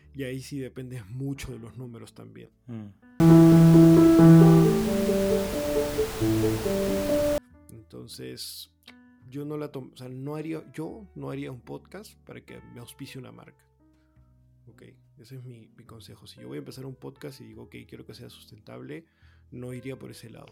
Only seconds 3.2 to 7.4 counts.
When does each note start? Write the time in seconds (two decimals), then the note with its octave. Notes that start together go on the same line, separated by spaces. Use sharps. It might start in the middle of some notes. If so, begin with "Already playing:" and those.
Already playing: E3
3.30 E4
3.52 E3
3.74 E4
3.97 E4
4.19 E3
4.41 G4
4.64 A3
4.86 G3
5.08 G3
5.30 A4
5.53 D4
5.75 A4
5.98 A4
6.20 A2
6.42 A4
6.65 G3
6.87 D4
7.09 D4